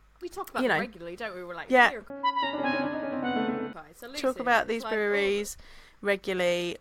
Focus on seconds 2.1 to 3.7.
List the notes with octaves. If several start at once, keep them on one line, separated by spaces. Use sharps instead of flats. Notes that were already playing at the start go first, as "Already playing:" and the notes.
Already playing: C#4
B5
B5
C#4 A#5
D4
C#4
C4 G#5
C#4
D4
D#4
C#4
C4
B3 F#5
A3
A3